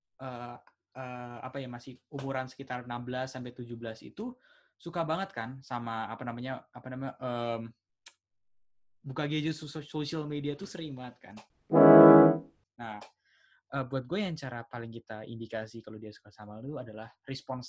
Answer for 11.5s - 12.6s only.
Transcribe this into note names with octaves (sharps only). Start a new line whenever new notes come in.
D#3 E3 G#3 B3 C#4 E4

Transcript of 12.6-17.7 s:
Nah, eh, buat gue yang cara paling kita indikasi kalau dia suka sama lu adalah response